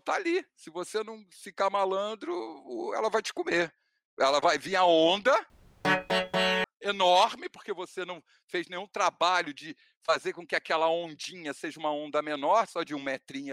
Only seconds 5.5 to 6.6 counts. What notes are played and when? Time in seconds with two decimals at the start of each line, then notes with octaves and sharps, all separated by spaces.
5.85 D3 F#3
6.10 F#3 A3
6.34 F#3 A3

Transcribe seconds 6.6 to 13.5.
enorme, porque você não fez nenhum trabalho de fazer com que aquela ondinha seja uma onda menor, só de um metrinho